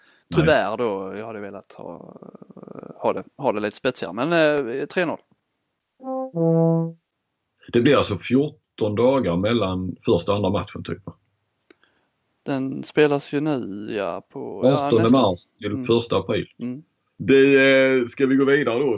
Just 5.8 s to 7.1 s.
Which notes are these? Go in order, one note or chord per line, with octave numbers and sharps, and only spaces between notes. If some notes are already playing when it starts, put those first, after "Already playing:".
C4
E3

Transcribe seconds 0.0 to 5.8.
Tyvärr då, jag hade velat ha, ha, det, ha det lite spetsigare men eh, 3-0.